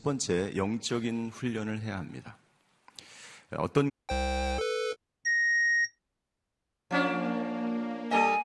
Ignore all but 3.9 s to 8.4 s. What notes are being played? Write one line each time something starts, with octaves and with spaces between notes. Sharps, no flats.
C2 C5 G5
A4 B4
A#6
F3 A#3 C#4 D4
G3 A4 D#5 G#5